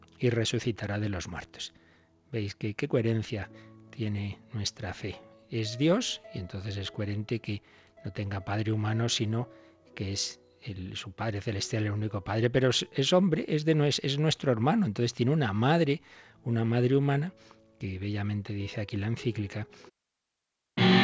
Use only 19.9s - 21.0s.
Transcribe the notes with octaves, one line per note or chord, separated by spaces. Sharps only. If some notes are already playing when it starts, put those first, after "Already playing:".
A#2 F#3 G4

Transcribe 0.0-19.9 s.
y resucitará de los muertos. ¿Veis que, qué coherencia tiene nuestra fe? Es Dios y entonces es coherente que no tenga Padre humano, sino que es su Padre celestial, el único Padre, pero es, hombre, es, de, es, es nuestro hermano, entonces tiene una madre, una madre humana, que bellamente dice aquí la encíclica,